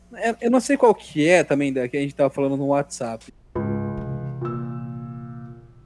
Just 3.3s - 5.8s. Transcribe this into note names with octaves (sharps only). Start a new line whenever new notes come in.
C#2 G#2 G#3
C3 E3
A#2 E6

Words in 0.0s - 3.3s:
Eu não sei qual que é também, da, que a gente tava falando no WhatsApp